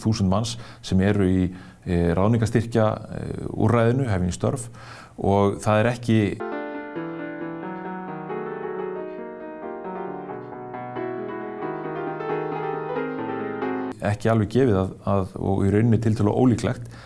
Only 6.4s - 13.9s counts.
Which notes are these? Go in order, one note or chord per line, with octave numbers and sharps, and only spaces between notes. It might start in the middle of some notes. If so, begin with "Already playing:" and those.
Already playing: A3 F4 G4
D4
D4
E3
D4
E3
F#3
F#3
D#3
A3 F#4 G#4
G4 A4
A3
F#4 G#4
F#3 F#4 G#4
D#4
A#3
D#4
A#3 F4 G4
F#3
F4 G4
D3
B2 F#4 G#4
B2
B2
B2 E4 F#4
G#3
E4 F#4
G#3
G4
D#3 E4 F#4
D#3 F#4
F4 G4
D#3
A4
D#3 F#4 G#4
D#3 G#4
G4 A4
D#3
B4
C4 G#4 A#4
A2
G4 A4
G#3
C4 F#4 G#4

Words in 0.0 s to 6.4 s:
þúsund manns sem eru í e, ráðningastyrkja e, úrræðinu, hefinn störf og það er ekki,